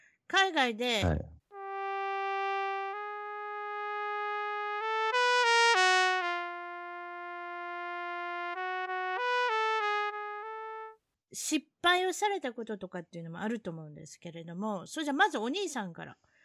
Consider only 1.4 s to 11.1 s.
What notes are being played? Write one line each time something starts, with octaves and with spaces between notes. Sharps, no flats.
G4
G#4
A4
B4
A#4
F#4
F4
F#4
F#4
B4
A4
G#4
G#4
A4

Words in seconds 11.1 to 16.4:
失敗をされたこととかっていうのもあると思うんですけれども、それじゃあまずお兄さんから、